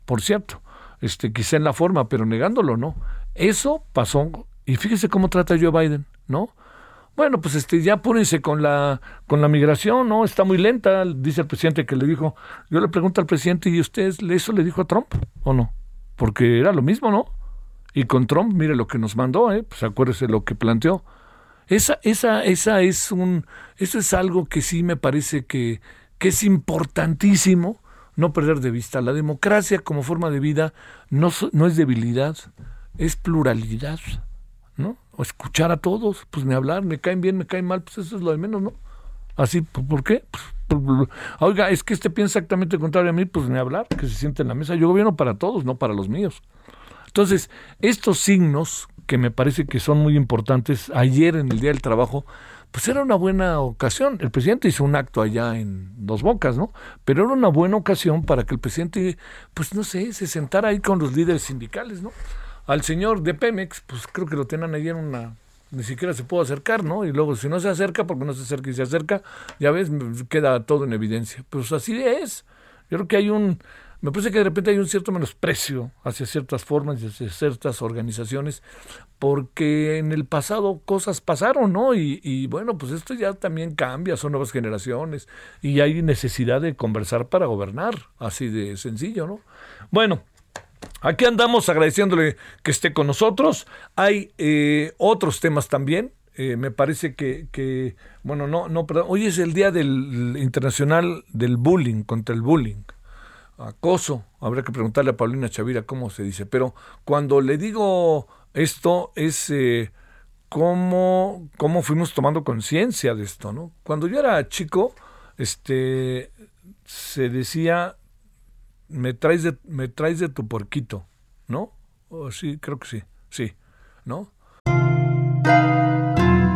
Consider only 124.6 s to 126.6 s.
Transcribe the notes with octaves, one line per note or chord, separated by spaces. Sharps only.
C3 D#3 F4
D#4 B4 F5
E2 B2 F#3 E4 F4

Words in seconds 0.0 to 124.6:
Por cierto. Este, quizá en la forma, pero negándolo no. Eso pasó. Y fíjese cómo trata Joe Biden, ¿no? Bueno, pues este, ya apúrense con la, con la migración, ¿no? Está muy lenta, dice el presidente que le dijo. Yo le pregunto al presidente, ¿y usted eso le dijo a Trump o no? Porque era lo mismo, ¿no? Y con Trump, mire lo que nos mandó, ¿eh? pues acuérdese lo que planteó. Esa, esa, esa es un, eso es algo que sí me parece que, que es importantísimo no perder de vista. La democracia como forma de vida no, no es debilidad, es pluralidad, ¿no? O escuchar a todos, pues ni hablar, me caen bien, me caen mal, pues eso es lo de menos, ¿no? Así, ¿por qué? Pues, oiga, es que este piensa exactamente contrario a mí, pues ni hablar, que se siente en la mesa. Yo gobierno para todos, no para los míos. Entonces, estos signos que me parece que son muy importantes, ayer en el Día del Trabajo, pues era una buena ocasión. El presidente hizo un acto allá en Dos Bocas, ¿no? Pero era una buena ocasión para que el presidente, pues no sé, se sentara ahí con los líderes sindicales, ¿no? Al señor de Pemex, pues creo que lo tenían ahí en una ni siquiera se puede acercar, ¿no? Y luego si no se acerca, porque no se acerca y se acerca, ya ves, queda todo en evidencia. Pues así es. Yo creo que hay un, me parece que de repente hay un cierto menosprecio hacia ciertas formas y hacia ciertas organizaciones, porque en el pasado cosas pasaron, ¿no? Y, y, bueno, pues esto ya también cambia, son nuevas generaciones y hay necesidad de conversar para gobernar, así de sencillo, ¿no? Bueno, Aquí andamos agradeciéndole que esté con nosotros. Hay eh, otros temas también. Eh, me parece que, bueno, no, no, perdón. Hoy es el día del internacional del bullying, contra el bullying. Acoso. Habrá que preguntarle a Paulina Chavira cómo se dice. Pero cuando le digo esto es eh, cómo, cómo fuimos tomando conciencia de esto, ¿no? Cuando yo era chico, este, se decía me traes de, me traes de tu porquito, ¿no? Oh, sí, creo que sí, sí, ¿no?